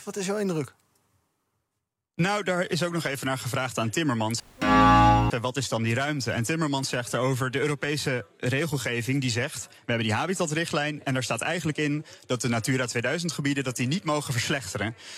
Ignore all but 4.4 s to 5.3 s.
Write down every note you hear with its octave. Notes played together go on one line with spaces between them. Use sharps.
A#1 G#2 C4